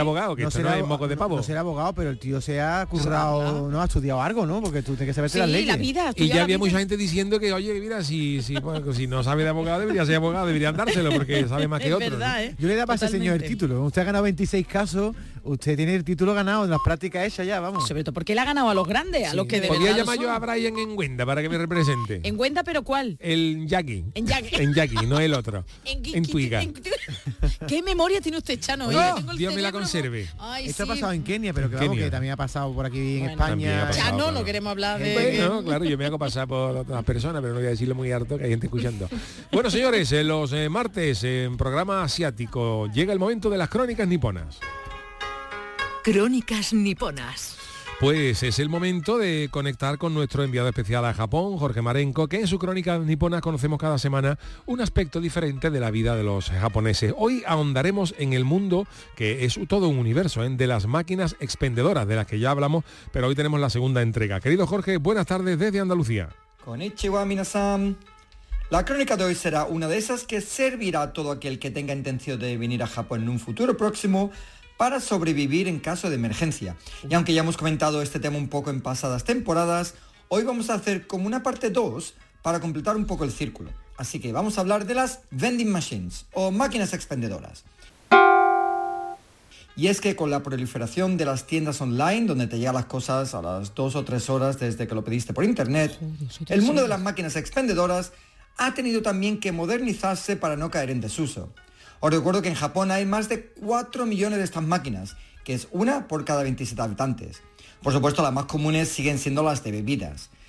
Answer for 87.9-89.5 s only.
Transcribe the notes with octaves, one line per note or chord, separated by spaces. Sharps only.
F4 G4 F#5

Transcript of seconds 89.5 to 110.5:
Y es que con la proliferación de las tiendas online, donde te llegan las cosas a las dos o tres horas desde que lo pediste por internet, el mundo de las máquinas expendedoras ha tenido también que modernizarse para no caer en desuso. Os recuerdo que en Japón hay más de 4 millones de estas máquinas, que es una por cada 27 habitantes. Por supuesto, las más comunes siguen siendo las de bebidas.